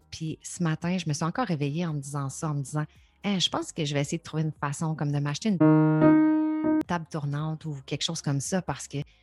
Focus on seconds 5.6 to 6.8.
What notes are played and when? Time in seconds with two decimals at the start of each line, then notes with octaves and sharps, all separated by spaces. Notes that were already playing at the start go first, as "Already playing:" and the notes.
Already playing: D#3
6.01 D#4
6.64 D#4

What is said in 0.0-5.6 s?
Puis ce matin, je me suis encore réveillée en me disant ça, en me disant, ah, je pense que je vais essayer de trouver une façon comme de m'acheter une